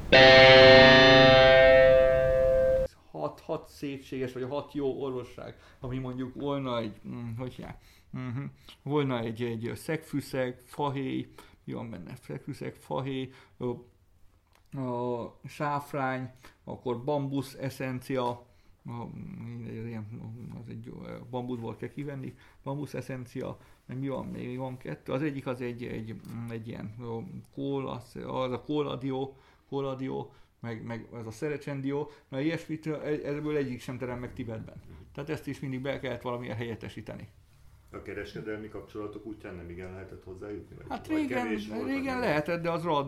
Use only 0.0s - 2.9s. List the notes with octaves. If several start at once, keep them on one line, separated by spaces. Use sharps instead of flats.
C5 E5